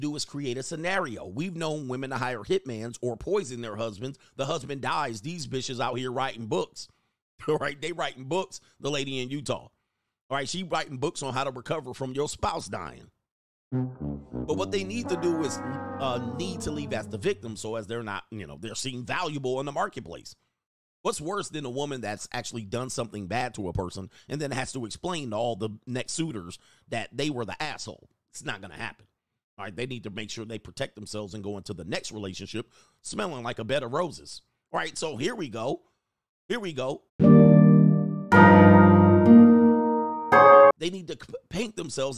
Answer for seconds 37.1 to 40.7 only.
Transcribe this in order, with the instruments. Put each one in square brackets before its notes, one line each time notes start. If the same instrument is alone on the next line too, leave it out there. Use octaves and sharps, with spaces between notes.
[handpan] D#3 G3 A#3 D4 D5
[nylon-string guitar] G2 F3 [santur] D#4 A#4
[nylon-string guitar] A#3
[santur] G#4 C5 C#5 [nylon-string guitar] F#5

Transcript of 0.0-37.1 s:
do is create a scenario. We've known women to hire hitmans or poison their husbands. The husband dies. These bitches out here writing books. All right, they writing books. The lady in Utah. All right, she writing books on how to recover from your spouse dying. But what they need to do is uh, need to leave as the victim, so as they're not, you know, they're seen valuable in the marketplace. What's worse than a woman that's actually done something bad to a person and then has to explain to all the next suitors that they were the asshole? It's not going to happen. All right, they need to make sure they protect themselves and go into the next relationship smelling like a bed of roses. All right, so here we go. Here we go.